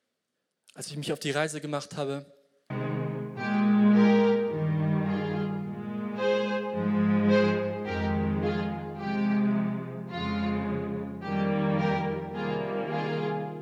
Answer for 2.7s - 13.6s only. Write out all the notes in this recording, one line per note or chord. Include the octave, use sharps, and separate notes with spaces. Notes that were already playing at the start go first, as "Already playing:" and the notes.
Already playing: C3 D#3 G#3
A#2 G#3 G4
G4 A#4
G2 D#3 G3
F4 G#4
A#2 G#3
G#4 C5
G#2 F3 G#3
G#4 C5
F2 D#3 G#3 G4 A#4
F4 G#4
C3 F3 G#3 G4
F2 C#3 G#3 F4
F2 D#3 G3 A#3 G4
G4 A#4
C3 D#3 G3 A#3 F4 G#4
F4 G#4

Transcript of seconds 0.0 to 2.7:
Als ich mich auf die Reise gemacht habe,